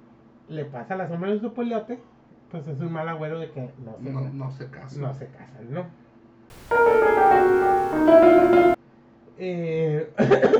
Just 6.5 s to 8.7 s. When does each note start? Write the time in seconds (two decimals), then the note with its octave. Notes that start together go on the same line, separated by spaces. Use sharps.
6.71 A#4
6.86 A4
7.02 G#4
7.17 G4
7.31 F#4
7.62 G4
7.92 D#4
8.08 E4
8.22 F4
8.38 F4
8.53 F4